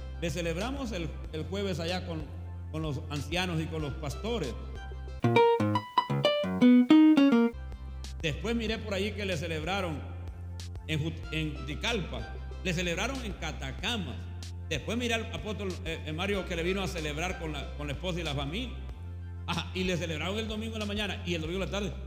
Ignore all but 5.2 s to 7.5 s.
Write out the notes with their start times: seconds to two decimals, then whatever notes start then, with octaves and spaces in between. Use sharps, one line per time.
5.24 A#2
5.36 A#4
5.60 G#2
5.75 B5
5.98 B5
6.10 C#2
6.25 D5
6.44 F#2
6.62 B3
6.90 D#4
7.17 C#4
7.32 A#3